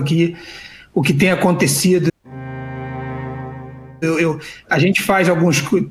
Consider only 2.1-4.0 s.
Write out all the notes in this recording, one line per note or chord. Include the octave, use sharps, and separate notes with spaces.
D#2 C3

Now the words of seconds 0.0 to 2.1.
aqui, o que tem acontecido.